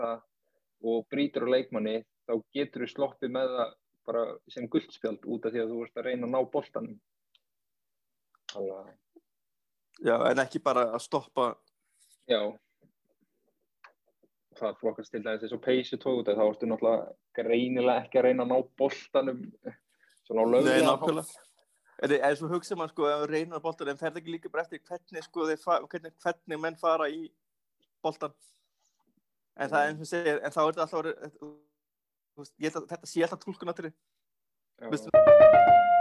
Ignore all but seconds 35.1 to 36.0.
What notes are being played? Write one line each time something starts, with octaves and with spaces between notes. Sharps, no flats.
D#5
D5
D#5
F5
F5